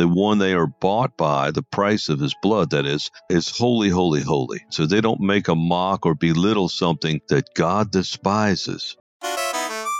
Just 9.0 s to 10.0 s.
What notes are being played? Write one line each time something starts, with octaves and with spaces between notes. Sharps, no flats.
D4 F4 F#4
F4 C#5 E5
B3 D#4 E4
A3
D6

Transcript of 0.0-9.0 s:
the one they are bought by, the price of his blood, that is, is holy, holy, holy. So they don't make a mock or belittle something that God despises.